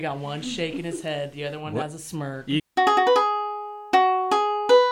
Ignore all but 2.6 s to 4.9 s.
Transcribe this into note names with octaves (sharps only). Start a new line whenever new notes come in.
F#4
G#4
F#4
B4
G#4
F#4
G#4
B4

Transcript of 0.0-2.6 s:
got one shaking his head, the other one What? has a smirk. You